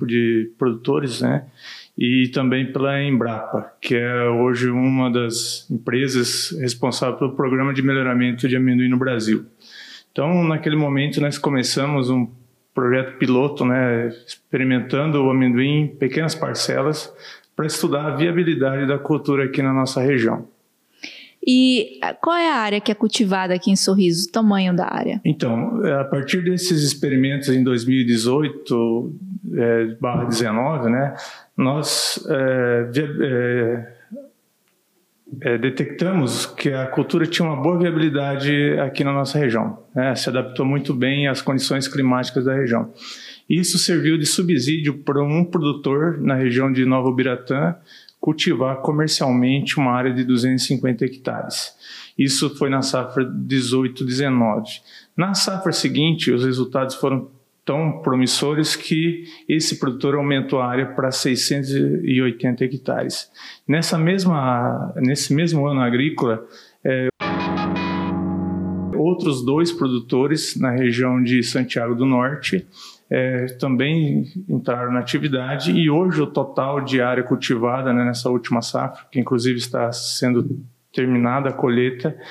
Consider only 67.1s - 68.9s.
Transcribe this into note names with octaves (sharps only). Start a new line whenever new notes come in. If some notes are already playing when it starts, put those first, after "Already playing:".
F#2 E3 G#3 D5
B4
G#4
B4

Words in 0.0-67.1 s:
de produtores, né, e também pela Embrapa, que é hoje uma das empresas responsáveis pelo programa de melhoramento de amendoim no Brasil. Então, naquele momento, nós começamos um projeto piloto, né, experimentando o amendoim em pequenas parcelas para estudar a viabilidade da cultura aqui na nossa região. E qual é a área que é cultivada aqui em Sorriso, o tamanho da área? Então, é, a partir desses experimentos em 2018, é, barra 19, né, nós é, é é, detectamos que a cultura tinha uma boa viabilidade aqui na nossa região. Né? Se adaptou muito bem às condições climáticas da região. Isso serviu de subsídio para um produtor na região de Nova Ubiratã cultivar comercialmente uma área de 250 hectares. Isso foi na safra 18-19. Na safra seguinte, os resultados foram tão promissores que esse produtor aumentou a área para 680 hectares. Nessa mesma, nesse mesmo ano agrícola, é,